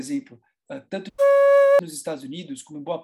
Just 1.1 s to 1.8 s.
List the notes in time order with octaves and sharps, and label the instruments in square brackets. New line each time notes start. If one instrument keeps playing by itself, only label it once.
[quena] C#5